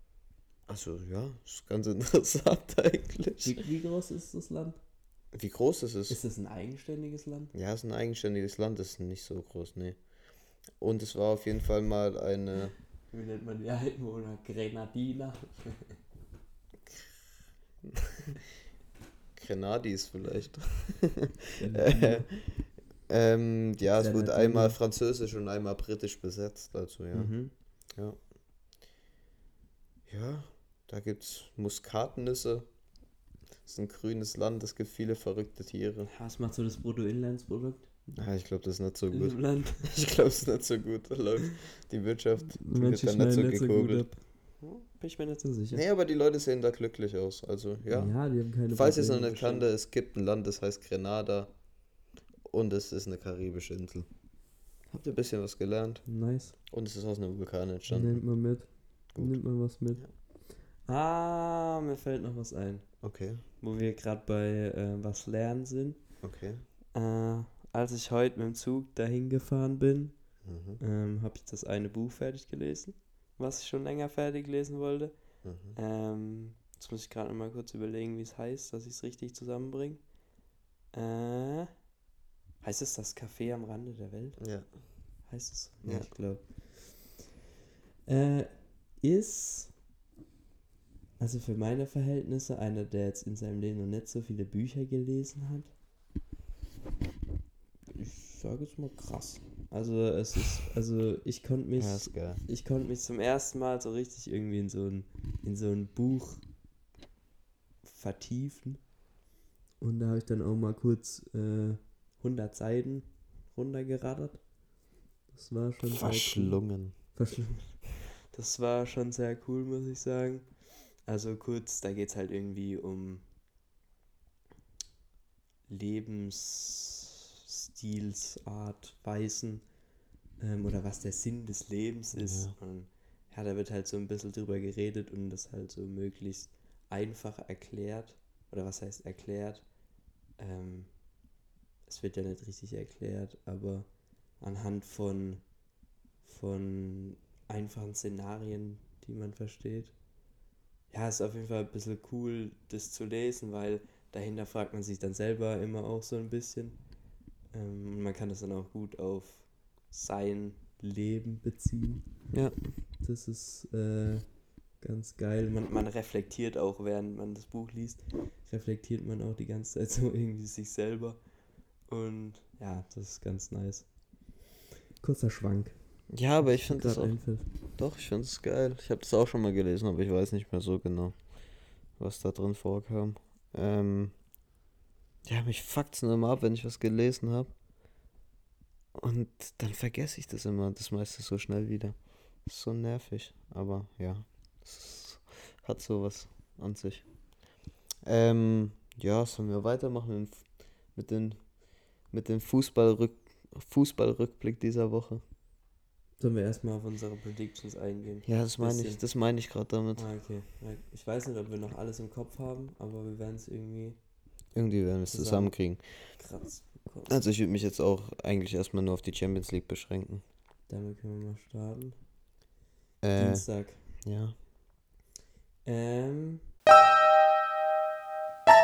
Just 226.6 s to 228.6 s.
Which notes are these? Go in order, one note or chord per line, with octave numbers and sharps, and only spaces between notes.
D#5 G5 E6
E5 A5 A#5 A6